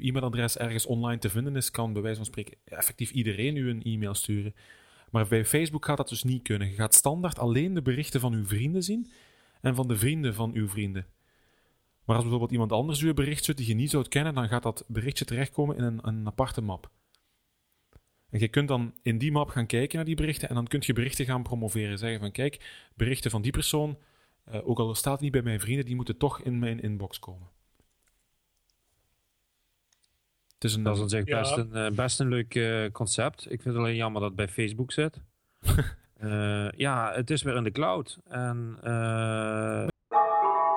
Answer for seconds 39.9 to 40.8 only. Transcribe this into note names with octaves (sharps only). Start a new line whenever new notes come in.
A4 A#4 E5 G#5 C#6 D6
G4 G#5 B5
E5